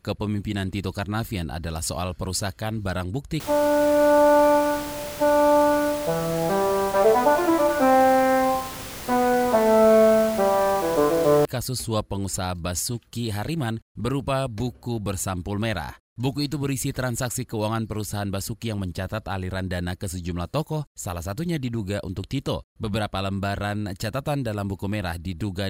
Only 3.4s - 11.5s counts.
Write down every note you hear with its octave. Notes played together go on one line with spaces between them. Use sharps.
D4
D4
E3
G3
G3
A3
B3
D4
F4
E4
D4
D4
C4
B3
A3
G3
E3
D3
E3
D3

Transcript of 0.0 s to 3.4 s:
kepemimpinan Tito Karnavian adalah soal perusakan barang bukti